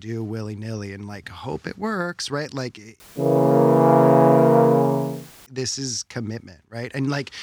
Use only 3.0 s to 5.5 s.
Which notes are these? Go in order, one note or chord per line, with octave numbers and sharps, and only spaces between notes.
C#3 E3 A#3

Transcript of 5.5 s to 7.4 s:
this is commitment, right? And like